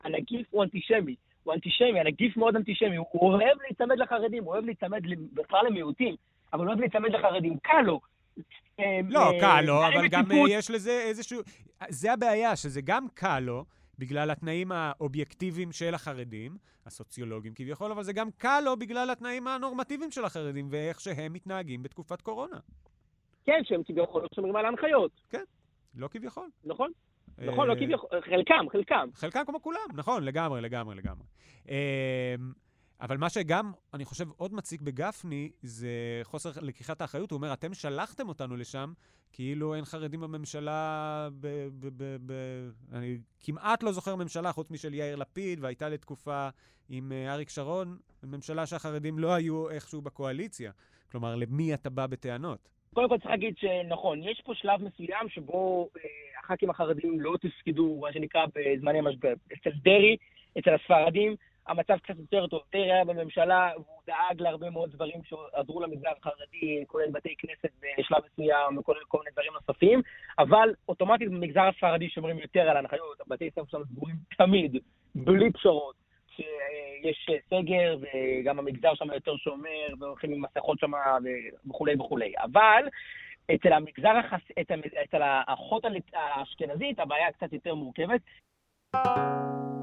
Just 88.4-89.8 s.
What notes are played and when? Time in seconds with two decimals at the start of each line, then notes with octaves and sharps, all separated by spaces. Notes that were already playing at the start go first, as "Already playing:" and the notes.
88.94 C4
89.05 B3
89.16 C#3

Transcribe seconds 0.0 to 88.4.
הנגיף הוא אנטישמי, הוא אנטישמי, הנגיף מאוד אנטישמי, הוא אוהב להיצמד לחרדים, הוא אוהב להיצמד בכלל למיעוטים, אבל הוא אוהב להיצמד לחרדים, קל לו. אה, לא, אה, קל לו, אבל גם אה, יש לזה איזשהו... זה הבעיה, שזה גם קל לו, בגלל התנאים האובייקטיביים של החרדים, הסוציולוגיים כביכול, אבל זה גם קל לו בגלל התנאים הנורמטיביים של החרדים, ואיך שהם מתנהגים בתקופת קורונה. כן, שהם כביכול לא שומרים על ההנחיות, לא כביכול. נכון? נכון, לא אה, כביכול, חלקם, חלקם. חלקם כמו כולם, נכון, לגמרי, לגמרי, לגמרי. אה, אבל מה שגם, אני חושב, עוד מציק בגפני, זה חוסר לקיחת האחריות. הוא אומר, אתם שלחתם אותנו לשם, כאילו אין חרדים בממשלה, ב, ב, ב, ב, אני כמעט לא זוכר ממשלה, חוץ משל יאיר לפיד, והייתה לתקופה עם אה, אריק שרון, ממשלה שהחרדים לא היו איכשהו בקואליציה. כלומר, למי אתה בא בטענות? קודם כל צריך להגיד שנכון, יש פה שלב מסוים שבו אה, הח"כים החרדים לא תפקדו, מה שנקרא, בזמני משבר. אצל דרעי, אצל הספרדים, המצב קצת יותר טוב. דרעי היה בממשלה, והוא דאג להרבה מאוד דברים שעזרו למגזר החרדי, כולל בתי כנסת בשלב מסוים, וכולל כל מיני דברים נוספים, אבל אוטומטית במגזר הספרדי שומרים יותר על ההנחיות, הבתי ספר שם סגורים תמיד, בלי פשרות. שיש סגר, וגם המגזר שם יותר שומר, והולכים עם מסכות שם וכולי וכולי. אבל אצל המגזר, החס... אצל, האחות האשכנזית הבעיה קצת יותר מורכבת,